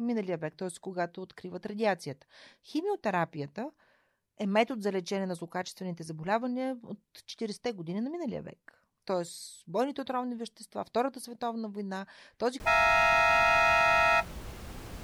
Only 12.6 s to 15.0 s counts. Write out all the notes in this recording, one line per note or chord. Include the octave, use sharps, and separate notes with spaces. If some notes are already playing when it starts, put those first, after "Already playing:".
E5 F5 G#5 A#5